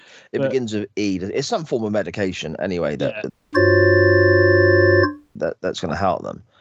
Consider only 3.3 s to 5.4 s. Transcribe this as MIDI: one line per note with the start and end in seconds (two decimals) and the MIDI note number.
3.55 5.03 43
3.55 5.03 65
3.55 5.03 66
3.55 5.03 72
3.55 5.03 73
3.55 5.03 93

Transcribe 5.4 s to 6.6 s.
that that's going to help them.